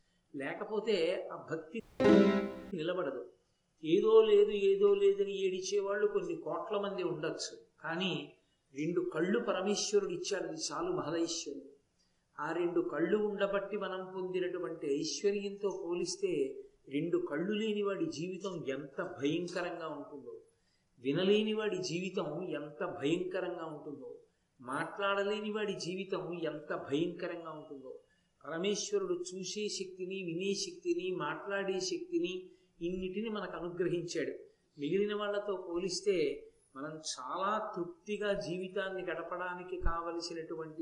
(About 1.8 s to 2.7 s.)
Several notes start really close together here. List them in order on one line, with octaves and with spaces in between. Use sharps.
C4 G#3 E4 G3